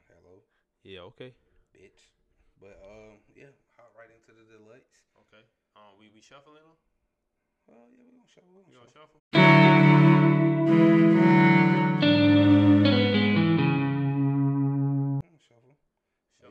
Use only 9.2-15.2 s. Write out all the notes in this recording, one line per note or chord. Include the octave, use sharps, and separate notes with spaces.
D3 F#3 E4
D3 F#3
E3 G#3
D3 F#3
G#2 D4
C#4
B3
G#3
E3
C#3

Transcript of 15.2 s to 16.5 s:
shuffle? We gonna shuffle. Shuffle.